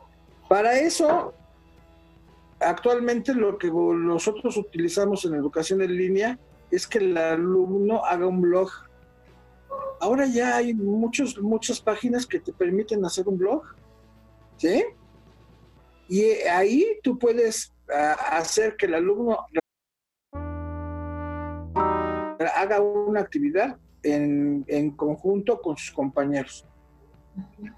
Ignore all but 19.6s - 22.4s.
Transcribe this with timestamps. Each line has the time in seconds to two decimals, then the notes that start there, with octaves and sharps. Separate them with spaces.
20.35 E2 D4
21.76 G3 D#4 F#4 G4 A#5 B5 E6